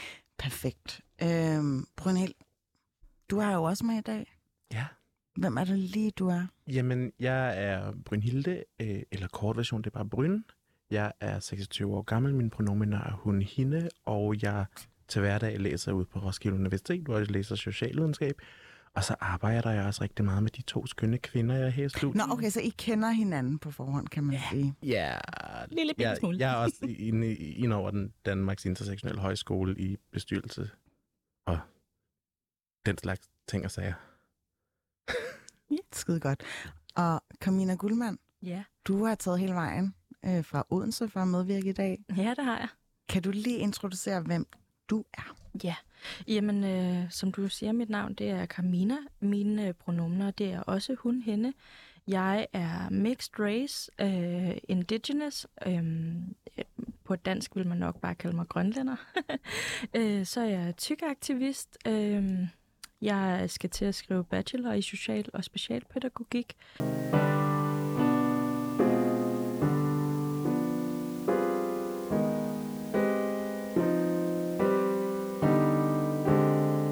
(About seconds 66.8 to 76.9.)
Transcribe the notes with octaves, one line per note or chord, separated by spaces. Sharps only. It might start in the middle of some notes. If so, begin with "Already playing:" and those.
Already playing: C3 D#3 G#3 C4
D3 G3 D4 G4 B4
B2 B3 D4
B2 G#3 C4 F4 G#4
D3 G3 B3 D4
F3 B3 D4
G3 C4 F4 G#4 B4
D#3 G#3 B3 D#4
G#3 C4 G4 B4
F3 C4 D#4
G3 C4 G4 B4
D3 G3 B3 D#4 G4
D3 G#3 C4 G4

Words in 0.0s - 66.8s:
Perfekt. Øhm, Brynhild, du er jo også med i dag. Ja. Hvem er det lige, du er? Jamen, jeg er Brynhilde, øh, eller kort version, det er bare Bryn. Jeg er 26 år gammel, mine pronomener er hun, hende, og jeg til hverdag læser ud på Roskilde Universitet, hvor jeg læser socialvidenskab. Og så arbejder jeg også rigtig meget med de to skønne kvinder, jeg er her i studiet. Nå, okay, så I kender hinanden på forhånd, kan man sige. Ja, Lille bitte jeg, smule. jeg er også inde, inde over den Danmarks Intersektionelle Højskole i bestyrelse og den slags ting og sager. Skide godt. Og Camina Guldmann, Ja. du har taget hele vejen øh, fra Odense for at medvirke i dag. ja, det har jeg. Kan du lige introducere, hvem du er? Ja. Jamen, øh, som du siger, mit navn det er Carmina. Mine øh, pronomner det er også hun, hende. Jeg er mixed race, øh, indigenous. Øh, på dansk vil man nok bare kalde mig grønlænder. øh, så er jeg tykaktivist. Øh, jeg skal til at skrive bachelor i social- og specialpædagogik